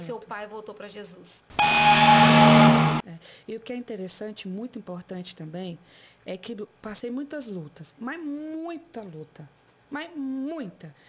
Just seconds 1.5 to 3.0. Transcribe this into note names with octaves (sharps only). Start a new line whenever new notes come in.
D#2 G#5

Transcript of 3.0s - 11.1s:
É. E o que é interessante, muito importante também, é que passei muitas lutas, mas muita luta. Mas muita.